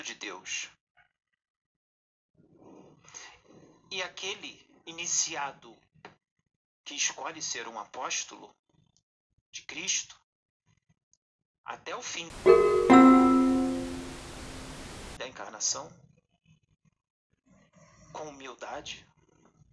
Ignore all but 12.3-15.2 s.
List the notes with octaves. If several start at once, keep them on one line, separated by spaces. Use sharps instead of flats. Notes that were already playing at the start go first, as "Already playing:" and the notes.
F#4 G#4 A#4
C4 F4 F#5 E6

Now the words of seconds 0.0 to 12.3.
de Deus. E aquele iniciado que escolhe ser um apóstolo de Cristo até o fim